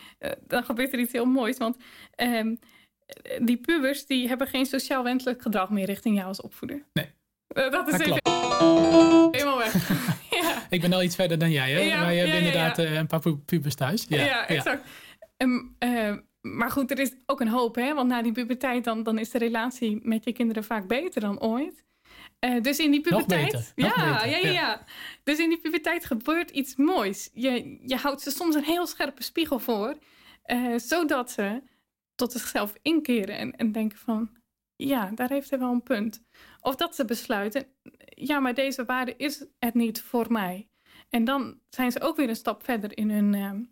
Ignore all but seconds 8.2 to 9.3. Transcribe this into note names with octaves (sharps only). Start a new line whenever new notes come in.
B3 F4 A4
B3
D5 F5
E3
F2
G5
E4 F5
E5 G5
E4